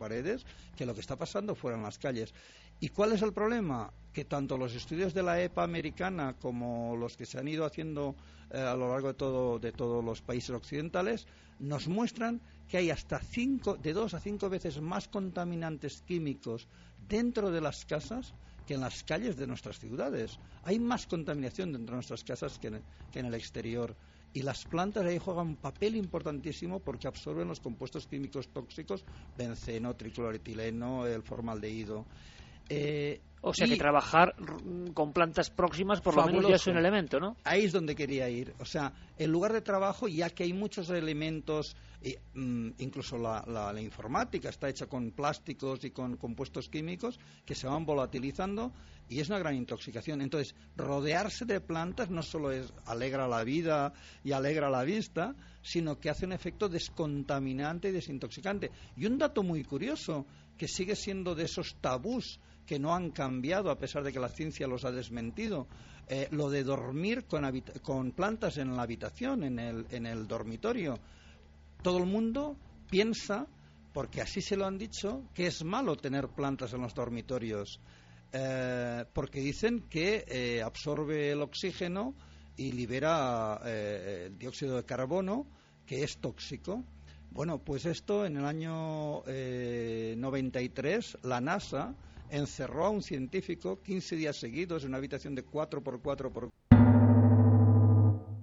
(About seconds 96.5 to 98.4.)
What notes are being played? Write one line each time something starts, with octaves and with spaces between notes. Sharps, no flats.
G#2 A#3 B3